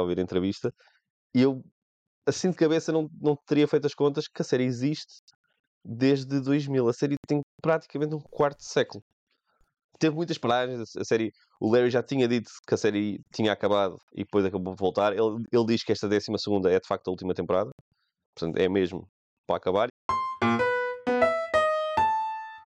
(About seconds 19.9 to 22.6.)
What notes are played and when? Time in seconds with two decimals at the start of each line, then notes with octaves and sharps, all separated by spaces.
20.09 C6
20.42 A#2
20.59 B4
21.07 B3
21.22 E5
21.54 D#5
21.97 A5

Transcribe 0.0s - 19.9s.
a ouvir a entrevista, e eu, assim de cabeça, não, não teria feito as contas que a série existe desde 2000. A série tem praticamente um quarto de século. Teve muitas paragens. A série, o Larry já tinha dito que a série tinha acabado e depois acabou de voltar. Ele, ele diz que esta 12 é de facto a última temporada. Portanto, é mesmo para acabar.